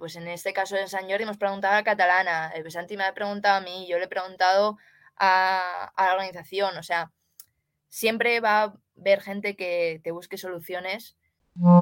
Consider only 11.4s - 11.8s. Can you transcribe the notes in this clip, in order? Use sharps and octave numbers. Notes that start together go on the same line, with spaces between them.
F3